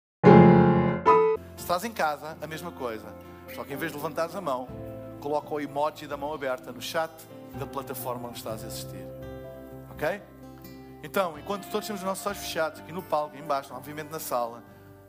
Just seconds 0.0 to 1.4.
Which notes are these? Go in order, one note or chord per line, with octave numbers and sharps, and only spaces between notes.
F#1 F2 G#3 A3 G#4
A4 B5 D#6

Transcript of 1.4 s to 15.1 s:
Se estás em casa, a mesma coisa. Só que em vez de levantares a mão, coloca o emoji da mão aberta no chat da plataforma onde estás a assistir. Ok? Então, enquanto todos temos os nossos olhos fechados, aqui no palco, embaixo, obviamente na sala,